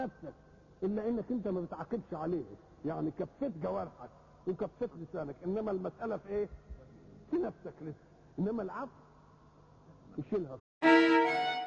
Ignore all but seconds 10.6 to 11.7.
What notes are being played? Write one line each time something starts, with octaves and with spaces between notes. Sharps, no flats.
E4 A#4
F#5